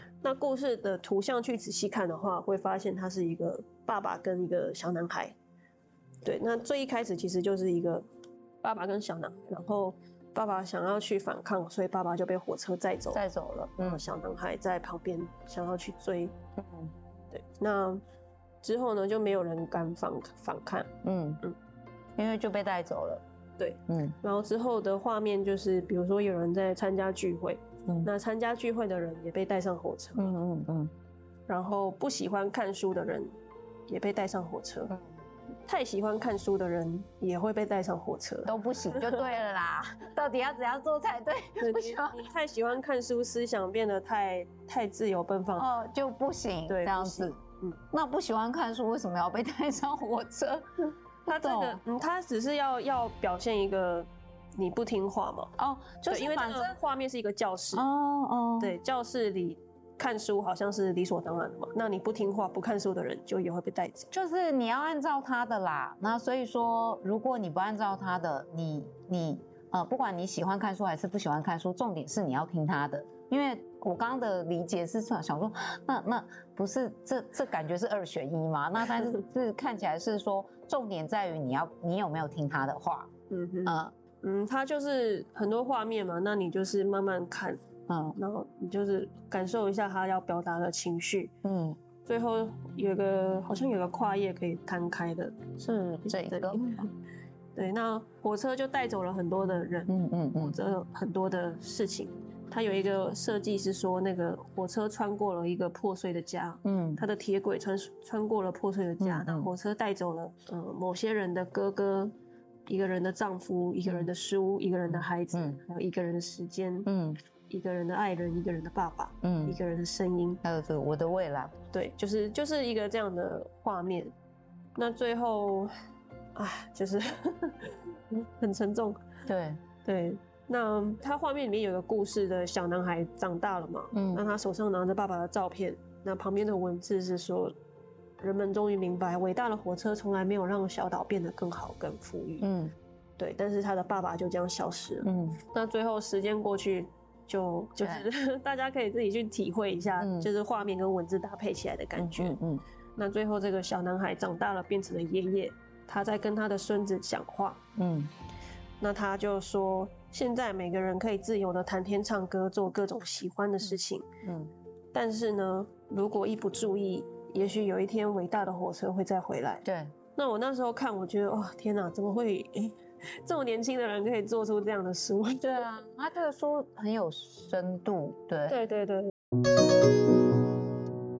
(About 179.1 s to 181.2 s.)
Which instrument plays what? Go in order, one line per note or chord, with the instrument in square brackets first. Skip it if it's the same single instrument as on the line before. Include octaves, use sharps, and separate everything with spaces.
[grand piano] B2
[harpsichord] C#5
[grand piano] F#3 B3 D#4 [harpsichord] D#5
[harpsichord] C#5
[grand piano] B2 [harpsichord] G#4
[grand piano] F#3 B3 D#4
B2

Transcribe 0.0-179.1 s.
那故事的图像去仔细看的话，会发现他是一个爸爸跟一个小男孩。对。那最一开始其实就是一个爸爸跟小男孩，然后爸爸想要去反抗，所以爸爸就被火车载走，载走了。嗯。小男孩在旁边想要去追。嗯。对。那。之后呢，就没有人敢反反抗，嗯嗯，因为就被带走了，对，嗯。然后之后的画面就是，比如说有人在参加聚会，嗯，那参加聚会的人也被带上火车，嗯嗯嗯。然后不喜欢看书的人也被带上火车，嗯，太喜欢看书的人也会被带上火车，都不行就对了啦。到底要怎样做才对？不喜欢你太喜欢看书，思想变得太太自由奔放哦，就不行，对，这样子。嗯，那不喜欢看书为什么要被带上火车？他这个，嗯，他只是要要表现一个你不听话嘛。哦，就是因为这个画面是一个教室。哦哦，对，教室里看书好像是理所当然的嘛。那你不听话、不看书的人就也会被带走。就是你要按照他的啦。那所以说，如果你不按照他的，你你呃，不管你喜欢看书还是不喜欢看书，重点是你要听他的，因为。我刚刚的理解是想说，那那不是这这感觉是二选一吗？那但是是看起来是说，重点在于你要你有没有听他的话。嗯哼嗯嗯，他就是很多画面嘛，那你就是慢慢看，嗯，然后你就是感受一下他要表达的情绪。嗯，最后有个好像有个跨页可以摊开的，是这个。对，那火车就带走了很多的人，嗯嗯嗯，这很多的事情。它有一个设计是说，那个火车穿过了一个破碎的家，嗯，它的铁轨穿穿过了破碎的家，那、嗯、火车带走了，呃，某些人的哥哥，一个人的丈夫，一个人的书，一个人的孩子，嗯、还有一个人的时间，嗯，一个人的爱人，一个人的爸爸，嗯，一个人的声音，还有这我的未来，对，就是就是一个这样的画面。那最后，啊，就是很沉重，对对。那他画面里面有个故事的小男孩长大了嘛？嗯，那他手上拿着爸爸的照片，那旁边的文字是说，人们终于明白，伟大的火车从来没有让小岛变得更好、更富裕。嗯，对，但是他的爸爸就这样消失了。嗯，那最后时间过去，就就是 大家可以自己去体会一下，嗯、就是画面跟文字搭配起来的感觉。嗯，嗯，那最后这个小男孩长大了，变成了爷爷，他在跟他的孙子讲话。嗯，那他就说。现在每个人可以自由的谈天唱歌，做各种喜欢的事情。嗯，但是呢，如果一不注意，也许有一天伟大的火车会再回来。对。那我那时候看，我觉得哇、哦，天哪，怎么会、欸、这么年轻的人可以做出这样的书？对啊，他这个书很有深度。对。对对对。